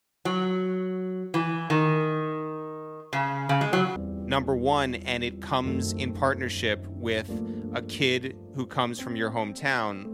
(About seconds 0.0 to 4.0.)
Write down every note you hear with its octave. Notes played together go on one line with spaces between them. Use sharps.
F#3
E3
D#3
C#3
C#3
G#3
F#3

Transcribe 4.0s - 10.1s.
number one, and it comes in partnership with a kid who comes from your hometown.